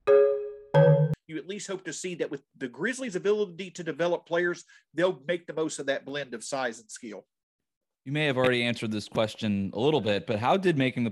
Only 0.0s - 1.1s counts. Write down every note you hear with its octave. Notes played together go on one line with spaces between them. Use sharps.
G#4 C#5
D3 D#3 B4 C#5